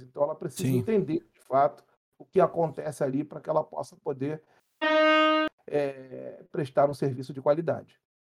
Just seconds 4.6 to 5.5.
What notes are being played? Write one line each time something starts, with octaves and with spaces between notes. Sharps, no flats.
D#4